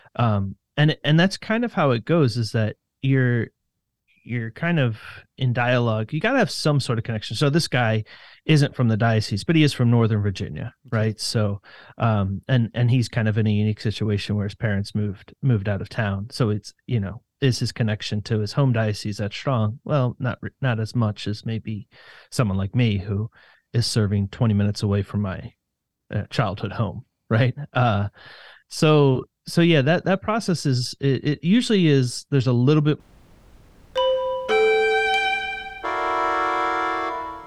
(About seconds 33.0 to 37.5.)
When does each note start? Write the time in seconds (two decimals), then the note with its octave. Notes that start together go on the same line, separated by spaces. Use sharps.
33.96 C5 B5
34.49 A4 G5
35.14 G7
35.84 E4 F#4 A4 A#4 D5 F5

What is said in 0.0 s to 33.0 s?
um, and and that's kind of how it goes. Is that you're you're kind of in dialogue. You got to have some sort of connection. So this guy isn't from the diocese, but he is from Northern Virginia, right? So, um, and and he's kind of in a unique situation where his parents moved moved out of town. So it's you know is his connection to his home diocese that strong? Well, not not as much as maybe someone like me who is serving 20 minutes away from my uh, childhood home, right? Uh, so so yeah that that process is it, it, usually is there's a little bit